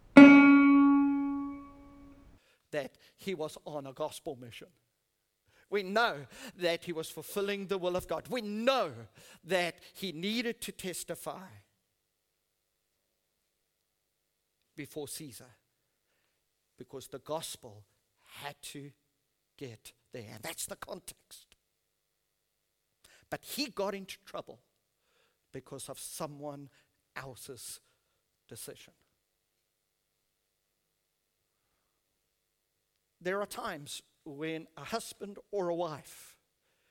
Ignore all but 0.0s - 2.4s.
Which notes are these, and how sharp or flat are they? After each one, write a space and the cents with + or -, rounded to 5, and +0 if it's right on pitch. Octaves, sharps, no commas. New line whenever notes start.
C#4 +25